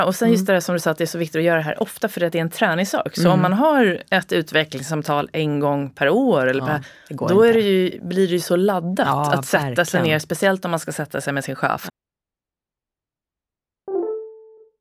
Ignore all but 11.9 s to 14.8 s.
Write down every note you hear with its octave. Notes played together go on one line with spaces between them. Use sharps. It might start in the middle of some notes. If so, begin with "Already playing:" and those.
G4
F4
A4